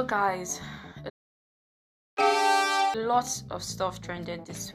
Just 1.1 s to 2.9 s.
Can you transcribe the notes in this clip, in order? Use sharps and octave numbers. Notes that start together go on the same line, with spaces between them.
D4 G4 G#4 F5 G5